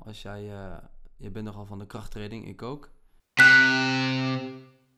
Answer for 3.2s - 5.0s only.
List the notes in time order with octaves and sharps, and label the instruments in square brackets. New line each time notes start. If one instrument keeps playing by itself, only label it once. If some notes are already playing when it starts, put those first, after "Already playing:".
[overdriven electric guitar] C3 [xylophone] F#6 B6